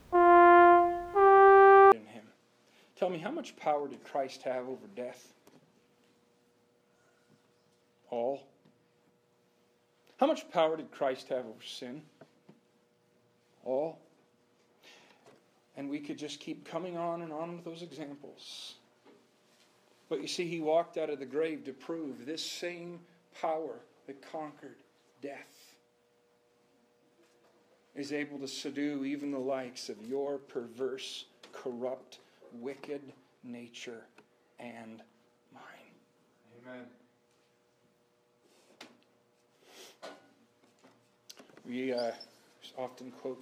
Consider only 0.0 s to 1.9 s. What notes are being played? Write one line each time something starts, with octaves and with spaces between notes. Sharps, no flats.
F4
G4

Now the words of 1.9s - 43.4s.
in him. Tell me, how much power did Christ have over death? All. How much power did Christ have over sin? All. And we could just keep coming on and on with those examples. But you see, he walked out of the grave to prove this same power that conquered death is able to subdue even the likes of your perverse, corrupt, wicked nature and mine. Amen. We uh, often quote